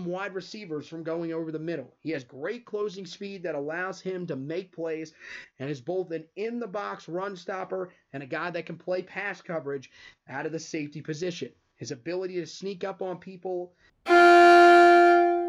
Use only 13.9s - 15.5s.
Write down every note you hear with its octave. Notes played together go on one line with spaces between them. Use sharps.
F4 G5